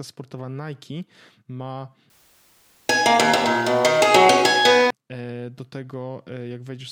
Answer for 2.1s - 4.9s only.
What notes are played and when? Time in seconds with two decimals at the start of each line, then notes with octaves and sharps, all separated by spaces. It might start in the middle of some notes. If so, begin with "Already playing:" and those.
2.89 G#5
3.06 A#3
3.20 D#2
3.33 D#2
3.46 A#2
3.66 B2
3.85 D#3
4.02 G#4
4.14 F#3
4.29 C#4
4.45 G#5
4.65 B3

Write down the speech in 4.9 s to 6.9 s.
e, do tego, e, jak wejdziesz